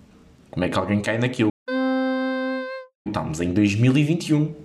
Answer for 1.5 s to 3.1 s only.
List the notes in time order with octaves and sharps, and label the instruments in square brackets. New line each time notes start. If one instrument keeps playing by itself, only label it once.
[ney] C4 [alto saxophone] C5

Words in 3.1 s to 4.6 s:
Estamos em 2021.